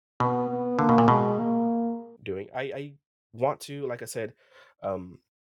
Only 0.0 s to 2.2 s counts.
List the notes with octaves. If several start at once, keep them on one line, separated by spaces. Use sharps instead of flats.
B2 B3
B3
D3 A#3
B2
A#2
B2 G#3
A#3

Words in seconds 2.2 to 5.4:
doing. I I want to, like I said, um,